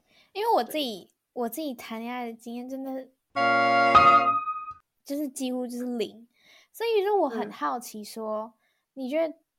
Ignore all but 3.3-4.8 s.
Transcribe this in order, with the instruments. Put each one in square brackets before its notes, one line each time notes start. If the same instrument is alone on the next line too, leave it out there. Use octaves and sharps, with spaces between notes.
[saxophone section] A#2 C#4 F5
[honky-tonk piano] D#6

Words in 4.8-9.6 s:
就是几乎就是零，所以说我很好奇说，你觉得